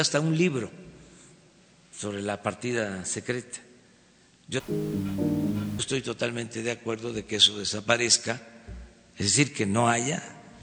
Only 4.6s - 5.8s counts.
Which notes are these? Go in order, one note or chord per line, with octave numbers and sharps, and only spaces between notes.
D#3 G#3
G2
D#3 A#3 D4
G#2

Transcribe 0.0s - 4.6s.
hasta un libro sobre la partida secreta. Yo